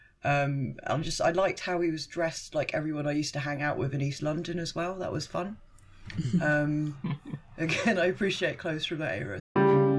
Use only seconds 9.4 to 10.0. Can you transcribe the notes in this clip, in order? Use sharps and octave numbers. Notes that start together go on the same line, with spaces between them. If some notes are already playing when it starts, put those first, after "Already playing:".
C#3 G3
C#3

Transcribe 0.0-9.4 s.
Um, I'm just I liked how he was dressed like everyone I used to hang out with in East London as well. That was fun. um, again, I appreciate clothes from that era.